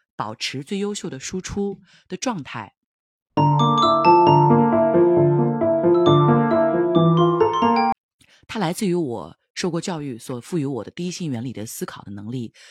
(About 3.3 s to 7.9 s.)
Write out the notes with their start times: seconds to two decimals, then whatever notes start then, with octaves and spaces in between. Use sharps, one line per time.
3.37 D3 A#5
3.59 A#3 D6
3.78 D6
3.82 E4 E6
4.05 F3 A5
4.27 D3 A#5
4.50 A#3
4.72 E4
4.94 F3
5.17 D3
5.38 A#3
5.61 E4
5.83 F3
5.94 E6
6.06 D3 D6
6.28 A#3
6.51 E4 E6
6.73 F3
6.95 E3 D6
7.17 F4 C6
7.40 A4 A#5
7.53 C6
7.62 A#3 A#5
7.76 G5